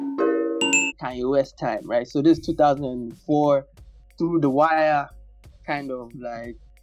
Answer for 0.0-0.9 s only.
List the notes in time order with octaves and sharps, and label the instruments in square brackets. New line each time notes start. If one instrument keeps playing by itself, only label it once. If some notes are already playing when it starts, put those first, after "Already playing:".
Already playing: [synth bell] C#4
E4 G4 A#4 C#5
[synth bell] C#4 [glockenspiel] F7
[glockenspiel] E7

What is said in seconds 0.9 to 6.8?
Kanye West time, right? So this 2004 through the wire, kind of like